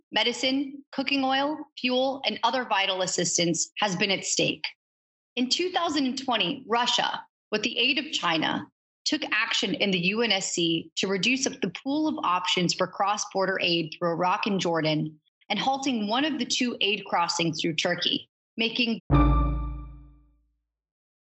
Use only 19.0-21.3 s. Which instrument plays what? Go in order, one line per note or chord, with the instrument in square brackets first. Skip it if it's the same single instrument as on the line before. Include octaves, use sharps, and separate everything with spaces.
[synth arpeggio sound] A1 C#3 D4 D6